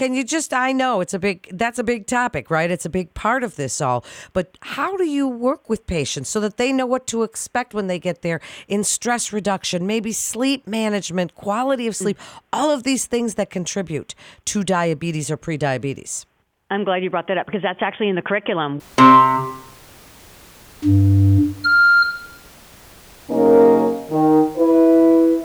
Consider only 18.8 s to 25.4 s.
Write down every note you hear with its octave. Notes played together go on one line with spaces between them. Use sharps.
C3
G2
F6
C#3 F#3 A#3 C#4 D#4 A#4
D#3
E4 B4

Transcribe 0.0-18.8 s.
can you just I know it's a big that's a big topic, right? It's a big part of this all. But how do you work with patients so that they know what to expect when they get there in stress reduction, maybe sleep management, quality of sleep, all of these things that contribute to diabetes or prediabetes? I'm glad you brought that up because that's actually in the curriculum.